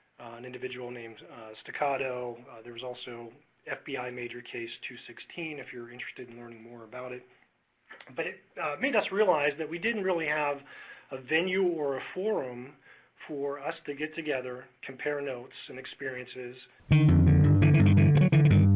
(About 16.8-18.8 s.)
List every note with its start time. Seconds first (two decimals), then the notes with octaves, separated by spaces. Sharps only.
16.91 D3 D#3
17.08 F2
17.27 D3
17.44 G2
17.61 D3 E3
17.74 E3
17.79 G2
17.86 D#3
17.97 D3 E3
18.15 G2
18.21 F#3
18.32 D3 E3
18.45 E3
18.50 G2 D#3